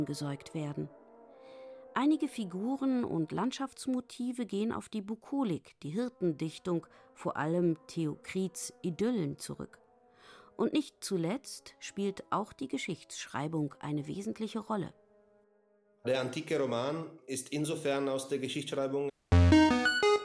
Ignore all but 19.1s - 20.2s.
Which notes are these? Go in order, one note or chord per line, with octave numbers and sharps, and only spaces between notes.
F2
D#4
B3
F#6
G#4